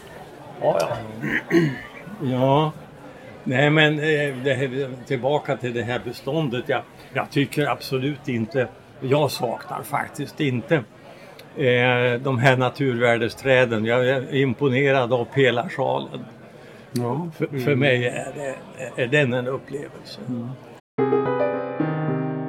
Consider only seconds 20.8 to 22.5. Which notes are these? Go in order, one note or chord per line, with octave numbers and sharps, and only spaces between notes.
C3 G#4
G#4
C3 B4
D5
C4
D#3
C3